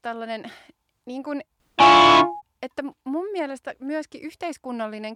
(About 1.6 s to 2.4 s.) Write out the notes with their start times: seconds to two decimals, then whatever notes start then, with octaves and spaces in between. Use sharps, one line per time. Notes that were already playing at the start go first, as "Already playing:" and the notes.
1.80 D3 E4 F4 G#5 C#6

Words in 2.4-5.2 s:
että mun mielestä myöskin yhteiskunnallinen